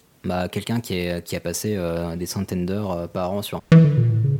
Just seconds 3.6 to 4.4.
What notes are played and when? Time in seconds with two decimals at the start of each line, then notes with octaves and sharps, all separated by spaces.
3.72 E3
3.84 D3
3.97 A#2
4.11 A2
4.24 C#3